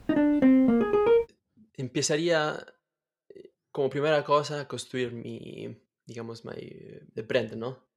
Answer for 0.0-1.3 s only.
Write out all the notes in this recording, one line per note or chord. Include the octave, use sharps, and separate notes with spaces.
D#4
D4
C4
A#3
G#4
G#4
A#4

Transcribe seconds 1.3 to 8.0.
Empezaría eh, como primera cosa a construir mi, digamos, my, eh, brand, ¿no?